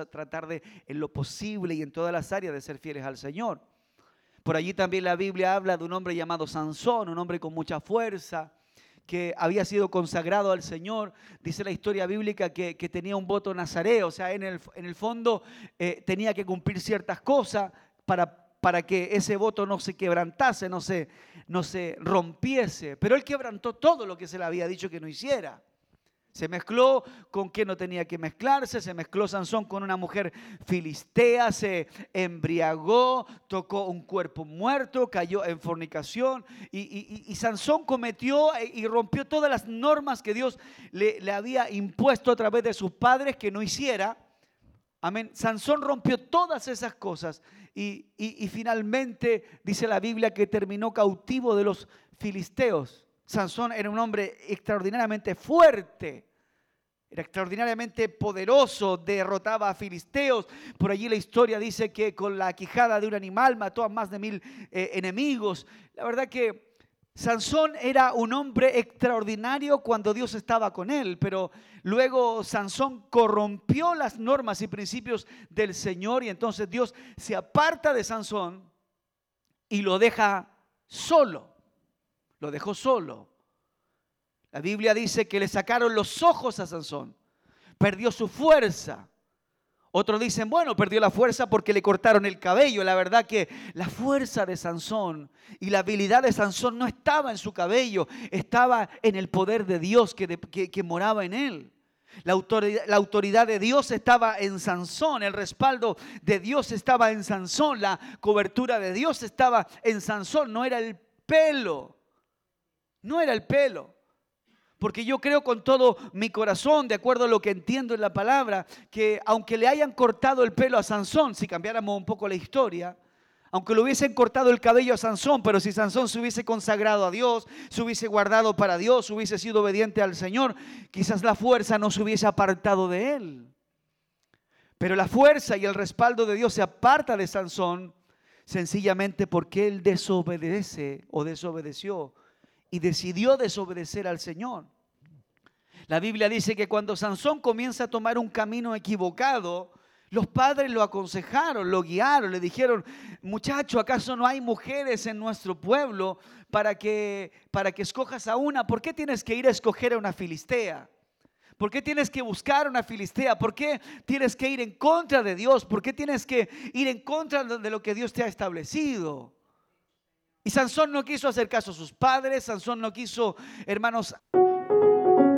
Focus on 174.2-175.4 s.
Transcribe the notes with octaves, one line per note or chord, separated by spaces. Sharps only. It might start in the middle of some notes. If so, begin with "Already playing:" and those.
F#4
G#4
G#4
F#4
C#4